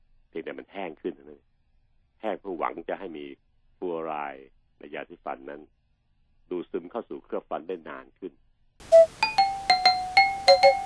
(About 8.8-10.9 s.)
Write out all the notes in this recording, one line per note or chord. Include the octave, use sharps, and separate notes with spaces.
E5
A5
G5
F#5
F#5
G5
C#5 F#5
C#5 G5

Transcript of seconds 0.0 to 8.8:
เพียงแต่มันแห้งขึ้นนั่นแห้งเพื่อหวังจะให้มีฟัวรายในยาที่ฟันนั้นดูซึมเข้าสู่เครือบฟันได้นานขึ้น